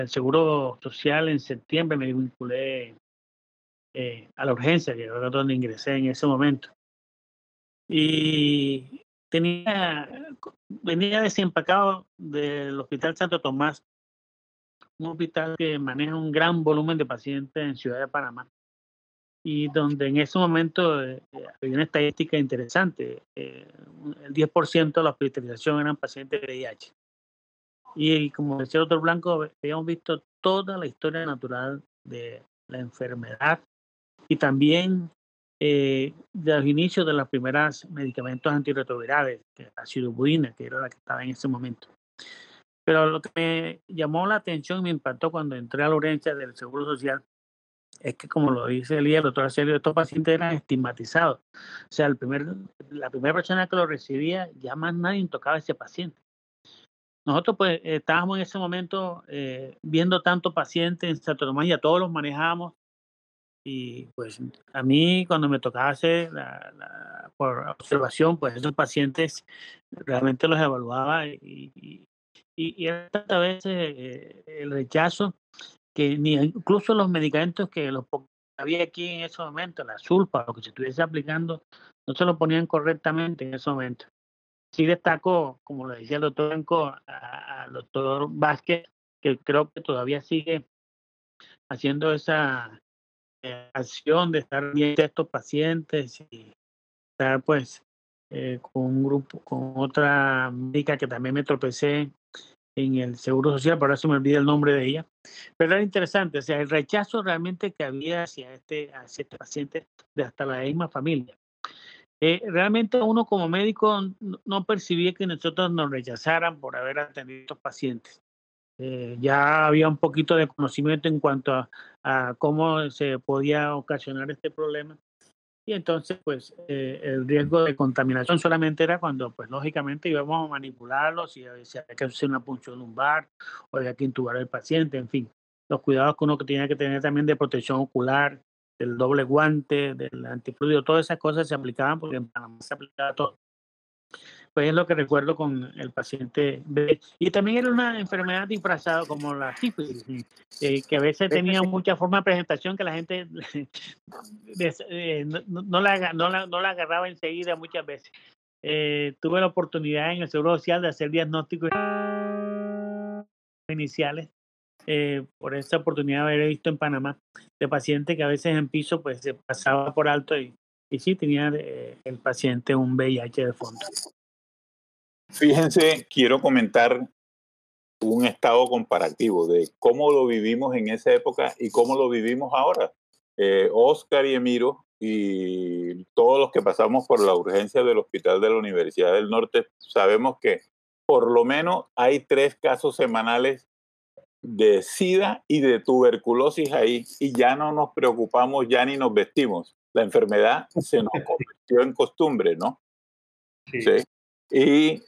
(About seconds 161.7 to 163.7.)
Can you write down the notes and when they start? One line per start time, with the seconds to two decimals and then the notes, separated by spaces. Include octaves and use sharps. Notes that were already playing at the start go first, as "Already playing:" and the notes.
161.72 G#3 G4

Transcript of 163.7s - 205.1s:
iniciales eh, por esa oportunidad de haber visto en Panamá de pacientes que a veces en piso pues se pasaba por alto y, y sí tenía el paciente un VIH de fondo. Fíjense, quiero comentar un estado comparativo de cómo lo vivimos en esa época y cómo lo vivimos ahora. Eh, Oscar y Emiro y todos los que pasamos por la urgencia del Hospital de la Universidad del Norte sabemos que por lo menos hay tres casos semanales de SIDA y de tuberculosis ahí y ya no nos preocupamos, ya ni nos vestimos. La enfermedad se nos convirtió en costumbre, ¿no? Sí. ¿Sí? Y